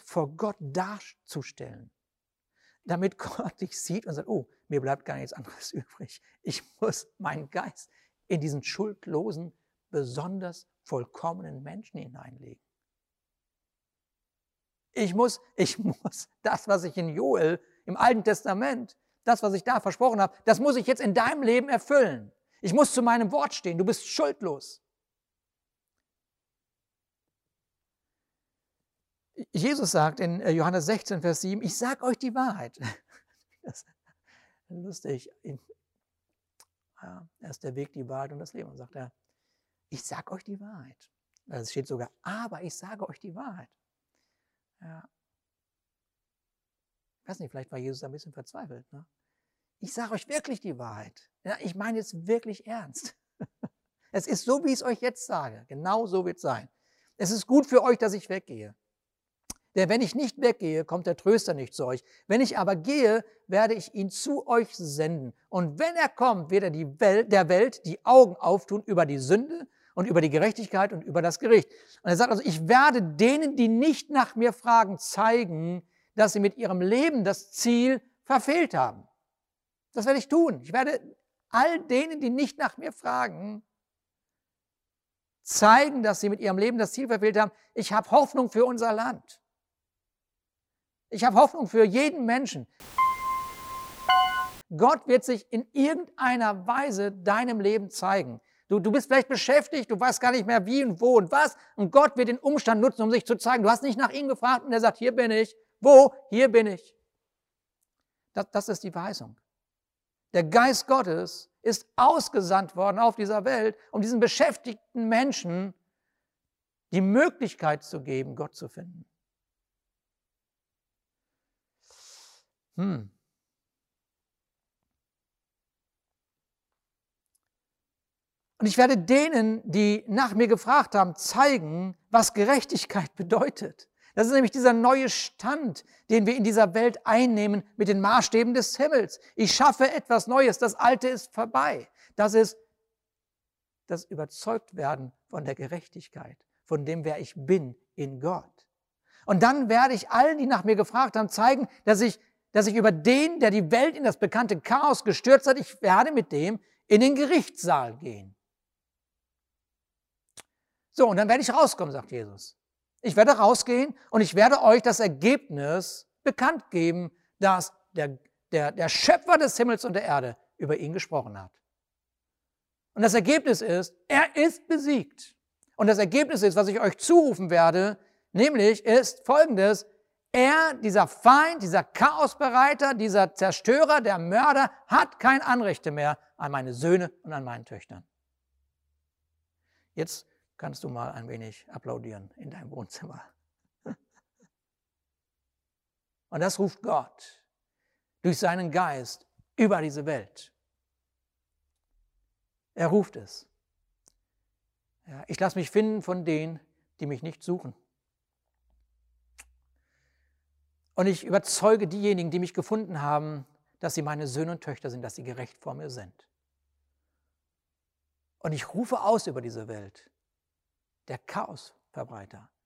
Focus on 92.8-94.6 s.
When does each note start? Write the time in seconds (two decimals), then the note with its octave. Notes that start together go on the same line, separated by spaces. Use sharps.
92.98 C6
94.09 F#5 C6 F#6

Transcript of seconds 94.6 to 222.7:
Gott wird sich in irgendeiner Weise deinem Leben zeigen. Du, du bist vielleicht beschäftigt, du weißt gar nicht mehr wie und wo und was. Und Gott wird den Umstand nutzen, um sich zu zeigen. Du hast nicht nach ihm gefragt und er sagt, hier bin ich. Wo? Hier bin ich. Das, das ist die Verheißung. Der Geist Gottes ist ausgesandt worden auf dieser Welt, um diesen beschäftigten Menschen die Möglichkeit zu geben, Gott zu finden. Hm. Und ich werde denen, die nach mir gefragt haben, zeigen, was Gerechtigkeit bedeutet. Das ist nämlich dieser neue Stand, den wir in dieser Welt einnehmen mit den Maßstäben des Himmels. Ich schaffe etwas Neues, das Alte ist vorbei. Das ist das Überzeugtwerden von der Gerechtigkeit, von dem, wer ich bin in Gott. Und dann werde ich allen, die nach mir gefragt haben, zeigen, dass ich, dass ich über den, der die Welt in das bekannte Chaos gestürzt hat, ich werde mit dem in den Gerichtssaal gehen. So, und dann werde ich rauskommen, sagt Jesus. Ich werde rausgehen und ich werde euch das Ergebnis bekannt geben, dass der, der, der Schöpfer des Himmels und der Erde über ihn gesprochen hat. Und das Ergebnis ist, er ist besiegt. Und das Ergebnis ist, was ich euch zurufen werde, nämlich ist folgendes, er, dieser Feind, dieser Chaosbereiter, dieser Zerstörer, der Mörder, hat kein Anrechte mehr an meine Söhne und an meinen Töchtern. Jetzt kannst du mal ein wenig applaudieren in deinem Wohnzimmer. Und das ruft Gott durch seinen Geist über diese Welt. Er ruft es. Ja, ich lasse mich finden von denen, die mich nicht suchen. Und ich überzeuge diejenigen, die mich gefunden haben, dass sie meine Söhne und Töchter sind, dass sie gerecht vor mir sind. Und ich rufe aus über diese Welt der Chaosverbreiter,